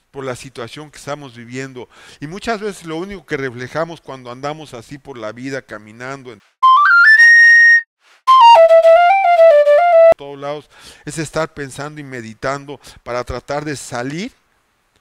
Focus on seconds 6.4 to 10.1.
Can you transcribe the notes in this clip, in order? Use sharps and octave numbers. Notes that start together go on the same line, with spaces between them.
C6
D6
G6
F6
A6
A#6
C6
A#5
E5
E5
E5
F5
G5
F5
E5
D5
D5
F5
E5